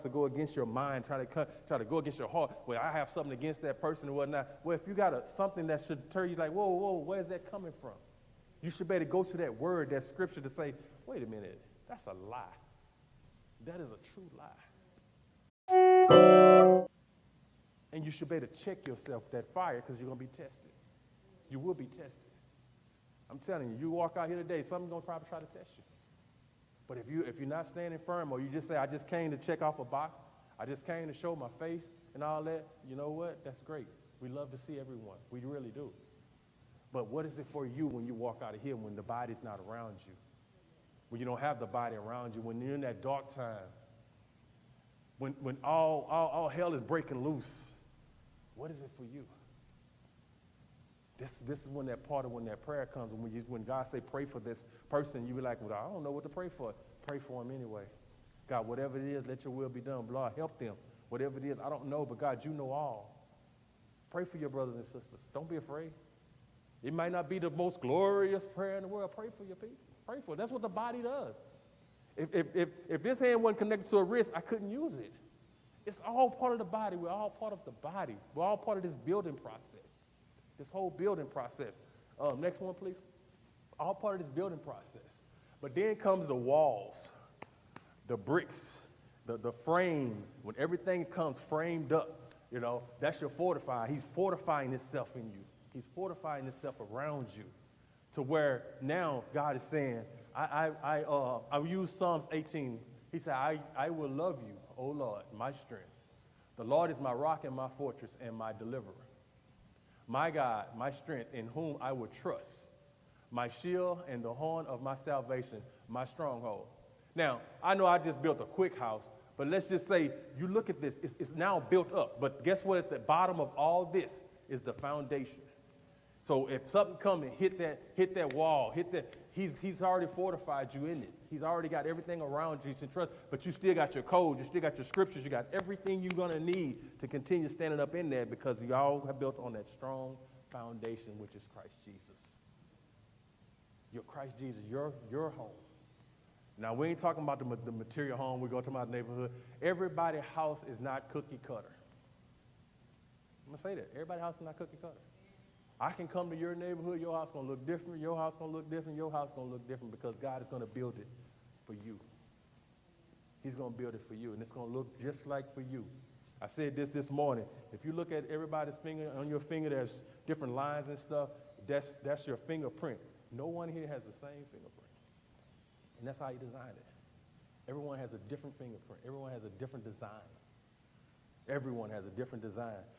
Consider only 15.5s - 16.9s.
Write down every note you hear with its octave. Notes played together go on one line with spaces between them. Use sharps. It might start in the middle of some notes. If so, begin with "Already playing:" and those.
F#4
D#3 F#3 C5 D5 E5 F#7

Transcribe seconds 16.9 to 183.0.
And you should better check yourself that fire because you're going to be tested. You will be tested. I'm telling you, you walk out here today, something's going to probably try to test you. But if, you, if you're not standing firm or you just say, I just came to check off a box, I just came to show my face and all that, you know what? That's great. We love to see everyone. We really do. But what is it for you when you walk out of here when the body's not around you? When you don't have the body around you, when you're in that dark time, when, when all, all, all hell is breaking loose, what is it for you? This, this is when that part of when that prayer comes, when, you, when God say pray for this person, you be like, well, I don't know what to pray for. Pray for them anyway. God, whatever it is, let your will be done. Lord, help them. Whatever it is, I don't know, but God, you know all. Pray for your brothers and sisters. Don't be afraid. It might not be the most glorious prayer in the world. Pray for your people. Pray for it. That's what the body does. If, if, if, if this hand wasn't connected to a wrist, I couldn't use it. It's all part of the body. We're all part of the body. We're all part of this building process, this whole building process. Um, next one, please. All part of this building process. But then comes the walls, the bricks, the, the frame. When everything comes framed up, you know, that's your fortifying. He's fortifying himself in you. He's fortifying himself around you to where now God is saying, I, I, I, uh, I use Psalms 18. He said, I, I will love you, O Lord, my strength. The Lord is my rock and my fortress and my deliverer. My God, my strength, in whom I will trust. My shield and the horn of my salvation, my stronghold. Now, I know I just built a quick house, but let's just say you look at this, it's, it's now built up. But guess what? At the bottom of all this is the foundation. So if something come and hit that, hit that wall, hit that, he's, he's already fortified you in it. He's already got everything around you to trust, but you still got your code, you still got your scriptures, you got everything you're gonna need to continue standing up in there because you all have built on that strong foundation, which is Christ Jesus. Your Christ Jesus, your, your home. Now, we ain't talking about the, the material home, we're going to my neighborhood. Everybody's house is not cookie cutter. I'm gonna say that. Everybody's house is not cookie cutter. I can come to your neighborhood, your house gonna look different, your house gonna look different, your house gonna look different because God is gonna build it for you. He's gonna build it for you, and it's gonna look just like for you. I said this this morning. If you look at everybody's finger, on your finger, there's different lines and stuff. That's, that's your fingerprint. No one here has the same fingerprint. And that's how he designed it. Everyone has a different fingerprint. Everyone has a different design. Everyone has a different design.